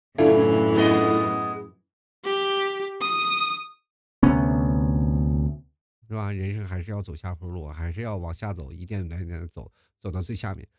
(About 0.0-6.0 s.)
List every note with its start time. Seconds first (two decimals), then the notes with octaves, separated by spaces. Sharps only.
0.18 F#2 A2 C#3 E3 D4 E4 F4 A4
0.74 G#3 B3 D#5
2.25 G4
3.01 D#6
4.23 D2 C3 B3 C#4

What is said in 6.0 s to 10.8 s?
是吧？人生还是要走下坡路，还是要往下走，一点点的走，走到最下面。